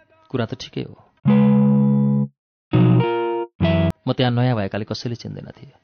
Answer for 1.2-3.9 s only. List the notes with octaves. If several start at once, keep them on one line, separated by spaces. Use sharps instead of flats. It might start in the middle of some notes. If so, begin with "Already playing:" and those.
C#3 G#3 B4
B2 F3 F#3 D#4
F4 A#4
F#2 E3 G4 E5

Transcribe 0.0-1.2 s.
कुरा त ठिकै हो।